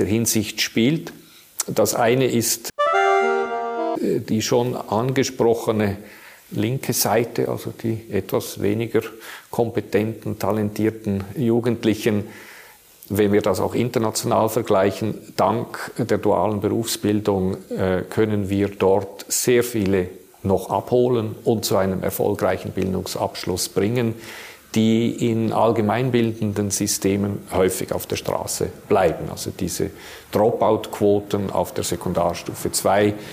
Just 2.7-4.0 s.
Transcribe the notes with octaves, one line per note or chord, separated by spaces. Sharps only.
D5
E5
G4 F5
A#3
A#3
E4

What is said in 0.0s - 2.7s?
Hinsicht spielt. Das eine ist